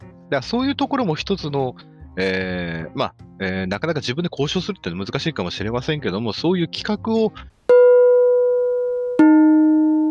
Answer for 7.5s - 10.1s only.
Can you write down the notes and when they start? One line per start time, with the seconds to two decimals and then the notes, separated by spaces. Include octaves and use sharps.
7.69 B4
9.19 D#4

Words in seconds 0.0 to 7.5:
だからそういうところも一つの、えー、まあ、えー、なかなか自分で交渉するって難しいかもしれませんけども、そういう企画を